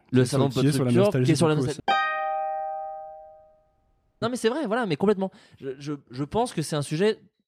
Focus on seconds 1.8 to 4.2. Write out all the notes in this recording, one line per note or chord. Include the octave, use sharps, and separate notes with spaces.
D#5 G5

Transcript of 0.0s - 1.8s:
le qui est sur- salon de qui est sur la nostalgie.